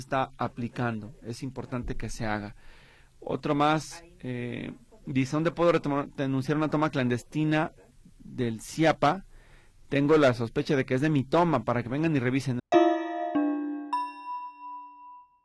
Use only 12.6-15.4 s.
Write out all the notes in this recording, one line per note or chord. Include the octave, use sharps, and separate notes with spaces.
E4 F4 D#5 F5
D4
B5